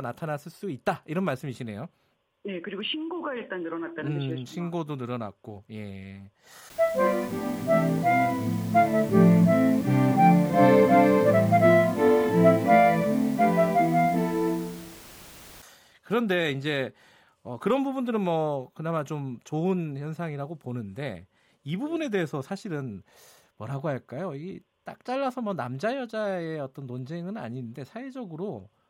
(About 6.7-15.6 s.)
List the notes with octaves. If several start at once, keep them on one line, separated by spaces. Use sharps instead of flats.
E5
G3 B3 F4 B4 C5 D5
A2 F3 B3 D4 G4
C3 E3 A3 D4 G4 E5
B2 G3 C4 E4 B4 F5
A2 F3 B3
D3 A3 E4 F5
E5
A2 F3 A3 D4 G4
E3 A3 C4 E5
C3 G3 D4 G4
D3 F3 A3 D4 G5
C3 G3 D4 A4 C5 F5
G3 D4 A4 C5 F5
A2 E3 G3 D5
E5
F5
F3 B3 F4 E5
B3 D4 F4 A4
A2 F3 C4 E4
E5
E3 A3 E4 B4 D5 F5
D3 A3 C4
F3 A3 D4 G4 B4 F5
E5
E3 B3 E4 F5
F5
F3 B3 E4 A4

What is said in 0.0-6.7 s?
나타났을 수 있다 이런 말씀이시네요. 네, 그리고 신고가 일단 늘어났다는 음, 뜻이죠. 신고도 늘어났고, 예.